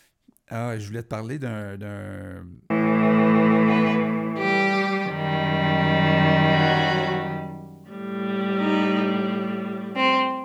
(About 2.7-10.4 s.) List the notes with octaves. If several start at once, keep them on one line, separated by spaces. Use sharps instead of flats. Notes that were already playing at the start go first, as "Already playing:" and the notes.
Already playing: A2 E3 A3
B3 B4
G3 G4
F#2 D#3 G3
F#3 F#4
A2 G3
D#4
C4